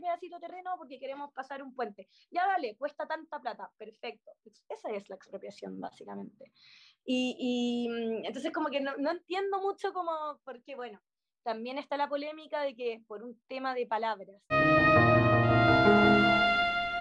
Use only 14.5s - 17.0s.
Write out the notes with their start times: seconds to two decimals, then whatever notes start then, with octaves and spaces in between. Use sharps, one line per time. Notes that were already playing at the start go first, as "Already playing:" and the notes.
Already playing: C#2 D#5
14.60 D#3
14.77 C2
14.96 A#2
15.13 C2
15.32 A#2
15.49 C2 F5
15.67 C2
15.85 G#3
16.03 C2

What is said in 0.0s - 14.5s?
pedacito de terreno porque queremos pasar un puente. Ya dale, cuesta tanta plata. Perfecto. Esa es la expropiación, básicamente. Y, y, mm, entonces como que no, no entiendo mucho como, porque bueno, también está la polémica de que por un tema de palabras,